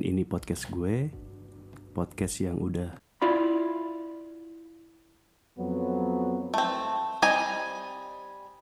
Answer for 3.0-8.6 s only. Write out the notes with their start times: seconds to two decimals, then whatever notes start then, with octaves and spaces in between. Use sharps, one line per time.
3.22 E4 F4 D5 B5
5.59 F2 F#3 B3
6.54 A3 C4
7.22 G3 C4 D#4 G#5 A#5